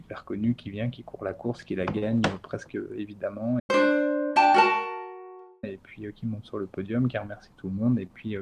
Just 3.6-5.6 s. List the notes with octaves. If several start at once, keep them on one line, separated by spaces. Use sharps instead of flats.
D4 C5
D4 G5 A5
F#4 A#4 A5